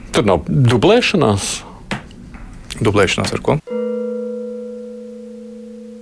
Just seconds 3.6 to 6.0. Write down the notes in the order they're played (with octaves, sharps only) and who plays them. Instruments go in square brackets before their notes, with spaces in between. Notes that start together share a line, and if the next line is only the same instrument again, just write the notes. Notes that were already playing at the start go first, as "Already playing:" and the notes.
[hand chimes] A3 A#4 B4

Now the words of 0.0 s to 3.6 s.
Tur nav dublēšanās. Dublēšanās ar ko?